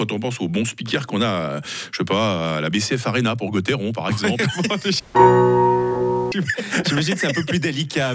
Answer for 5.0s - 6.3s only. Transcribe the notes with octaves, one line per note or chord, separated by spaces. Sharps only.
B2 F#3 A#5
B2 F#3